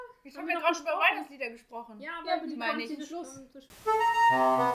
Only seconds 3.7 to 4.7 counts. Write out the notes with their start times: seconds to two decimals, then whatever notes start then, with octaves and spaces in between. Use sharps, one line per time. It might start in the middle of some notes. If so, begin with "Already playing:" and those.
3.87 A4
4.00 A#5
4.13 A#5
4.30 C3
4.58 B3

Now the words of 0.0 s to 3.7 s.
Ich Haben habe wir ja gerade schon über. Weihnachtslieder gesprochen. ja, Ja, aber die meine kommt zum Schluss.